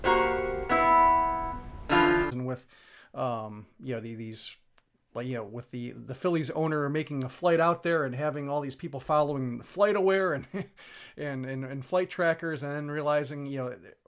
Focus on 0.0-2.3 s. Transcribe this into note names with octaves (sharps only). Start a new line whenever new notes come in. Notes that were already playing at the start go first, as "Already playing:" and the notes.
A#3 F#4 G4 C5
B3 E4
D3 E3 F3 F4